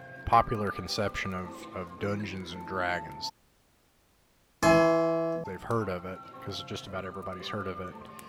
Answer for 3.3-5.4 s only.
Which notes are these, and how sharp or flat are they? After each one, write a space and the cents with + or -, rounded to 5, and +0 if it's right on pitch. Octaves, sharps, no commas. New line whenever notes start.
E3 +0 G#5 +30 C6 +0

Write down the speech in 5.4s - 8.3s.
They've heard of it because just about everybody's heard of it,